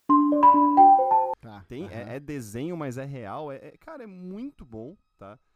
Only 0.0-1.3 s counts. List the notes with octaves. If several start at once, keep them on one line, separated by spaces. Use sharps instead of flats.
D4 C6
D5
B5
D4
F#4 G5
C5
A5